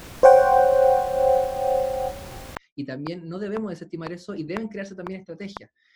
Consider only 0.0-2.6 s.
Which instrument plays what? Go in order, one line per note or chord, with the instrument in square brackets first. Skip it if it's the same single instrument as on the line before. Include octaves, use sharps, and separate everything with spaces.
[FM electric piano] C5 C#5 F#5 G5